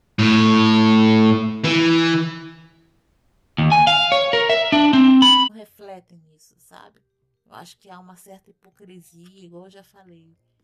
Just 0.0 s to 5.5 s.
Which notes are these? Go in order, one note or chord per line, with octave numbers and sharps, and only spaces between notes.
A2
E3
D#2
G#5
F5
C#5
A#4
E5
D4
C4
B5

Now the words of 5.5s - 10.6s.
refletem isso, sabe? Eu acho que há uma certa hipocrisia, igual eu já falei,